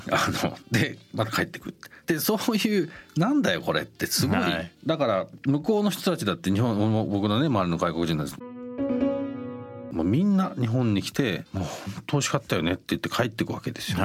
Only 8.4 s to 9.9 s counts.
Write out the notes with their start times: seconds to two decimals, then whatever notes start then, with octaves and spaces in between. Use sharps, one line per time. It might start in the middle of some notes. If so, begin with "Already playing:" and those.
Already playing: B3
8.78 C#4
8.89 B3
9.01 C#4